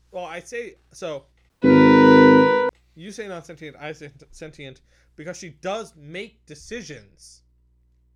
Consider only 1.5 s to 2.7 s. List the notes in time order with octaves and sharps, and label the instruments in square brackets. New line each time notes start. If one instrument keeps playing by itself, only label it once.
[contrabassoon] G#1 [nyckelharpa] A#4 B4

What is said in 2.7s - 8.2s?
You say not sentient. I say sentient because she does make decisions